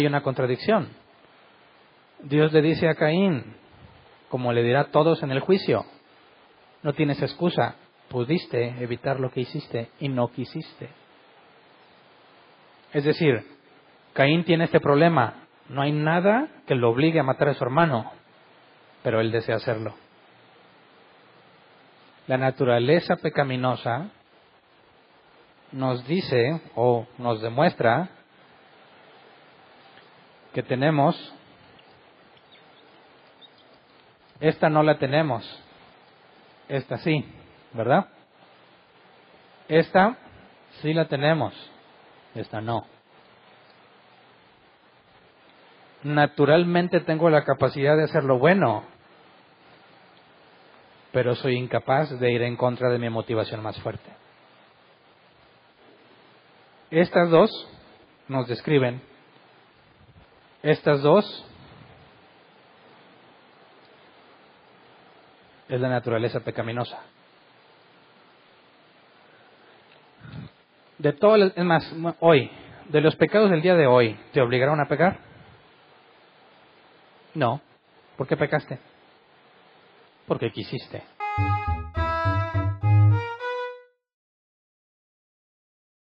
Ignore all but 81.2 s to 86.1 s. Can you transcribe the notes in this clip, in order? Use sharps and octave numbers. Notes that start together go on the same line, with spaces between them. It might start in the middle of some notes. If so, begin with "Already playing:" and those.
Already playing: G#4
G2
E2
E2 E4
G2
G2
G#2 G#4
A#4
B4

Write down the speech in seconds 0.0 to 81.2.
hay una contradicción. Dios le dice a Caín, como le dirá a todos en el juicio, no tienes excusa, pudiste evitar lo que hiciste y no quisiste. Es decir, Caín tiene este problema. No hay nada que lo obligue a matar a su hermano, pero él desea hacerlo. La naturaleza pecaminosa nos dice o nos demuestra que tenemos, esta no la tenemos, esta sí, ¿verdad? Esta sí la tenemos, esta no. Naturalmente tengo la capacidad de hacer lo bueno, pero soy incapaz de ir en contra de mi motivación más fuerte. Estas dos nos describen, estas dos es la naturaleza pecaminosa. De todo, es más, hoy, de los pecados del día de hoy, ¿te obligaron a pecar? No. ¿Por qué pecaste? Porque quisiste.